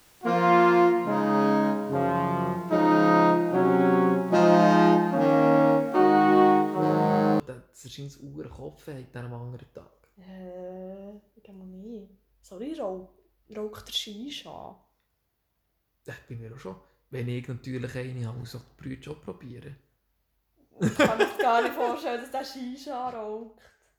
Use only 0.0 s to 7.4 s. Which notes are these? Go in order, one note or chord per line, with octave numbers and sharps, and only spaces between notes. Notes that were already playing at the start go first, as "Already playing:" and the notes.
F3 A#3 F4
C#3 G#3 D#4
F#2 C#3 F3
C#3 F3 G#3 D#4
C3 F#3 C#4
F3 G#3 D#4
D#3 A#3 C#4
D#3 G#3 D#4 F#4
G#2 D#3 F#3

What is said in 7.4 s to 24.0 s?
dass er scheint einen Kopf hat an einem anderen Tag. Äh, ich kann mal nicht. Sorry, rauch, raucht der Shisha? Das bin ich auch schon. Wenn ich natürlich eine habe, muss ich die Brüder schon probieren. Ich kann mir gar nicht vorstellen, dass der Shisha raucht.